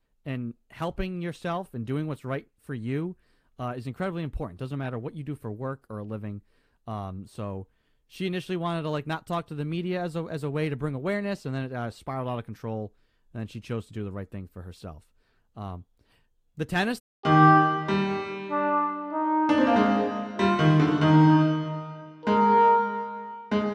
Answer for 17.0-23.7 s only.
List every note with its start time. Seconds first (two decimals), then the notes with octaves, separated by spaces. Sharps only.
17.25 D#3 G4
17.88 G3
18.51 D4
19.13 D#4
19.49 D4
19.58 C4
19.67 A#3
19.76 G#3
20.38 G3 F4
20.59 D#3
20.80 D3
21.01 D#3 D#4
22.26 G#3 A#4
23.51 G#3